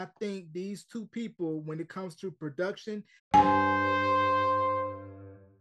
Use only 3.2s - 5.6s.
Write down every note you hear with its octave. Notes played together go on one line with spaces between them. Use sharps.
G2 C5 G#5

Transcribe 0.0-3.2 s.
I think these two people, when it comes to production,